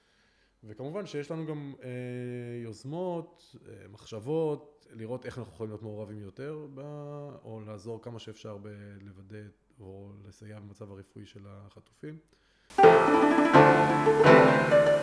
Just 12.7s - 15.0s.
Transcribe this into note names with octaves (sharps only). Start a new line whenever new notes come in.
G4
A1 A2 F3 A4
D4
E4
D4
E4
D4
E4
D2 D3 F3 A3 F4
E4
A4
A4
D2 C3 E3 A3 B4
D5
C5
D5
D5